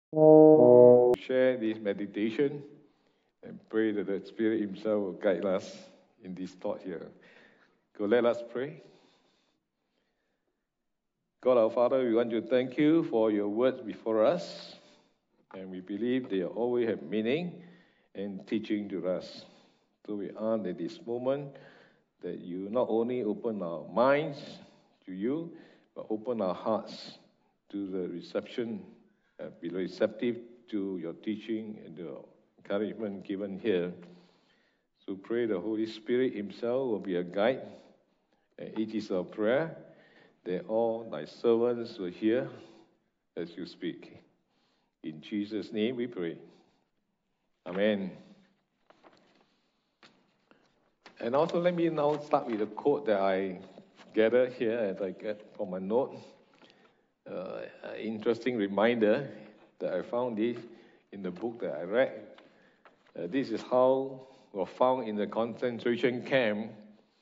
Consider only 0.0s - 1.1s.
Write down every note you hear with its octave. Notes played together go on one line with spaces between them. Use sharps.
D#3
B2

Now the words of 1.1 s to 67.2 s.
share this meditation and pray that the Spirit Himself will guide us in this thought here. Go, let us pray. God our Father, we want to thank you for your words before us, and we believe they always have meaning and teaching to us. So we ask at this moment that you not only open our minds to you, but open our hearts to the reception, uh, be receptive to your teaching and the encouragement given here. So pray the Holy Spirit Himself will be a guide. And it is our prayer that all thy servants will hear as you speak. In Jesus' name we pray. Amen. And also, let me now start with a quote that I gathered here as I get from my note. Uh, interesting reminder that I found this in the book that I read. Uh, this is how was found in the concentration camp